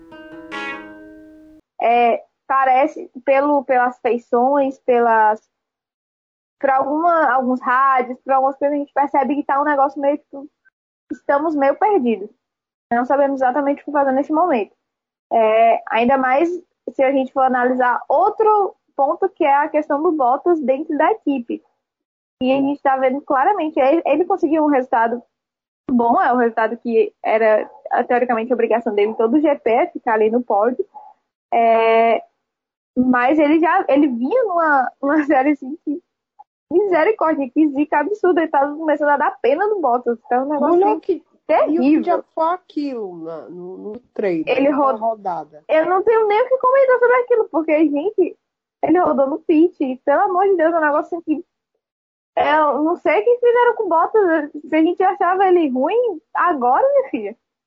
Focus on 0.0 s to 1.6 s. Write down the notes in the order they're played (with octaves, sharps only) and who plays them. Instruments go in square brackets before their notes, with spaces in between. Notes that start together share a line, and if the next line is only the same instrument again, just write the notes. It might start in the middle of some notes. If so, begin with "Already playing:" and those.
Already playing: [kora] E3
D#4
E3
[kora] G#2 [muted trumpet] C#4
[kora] D#4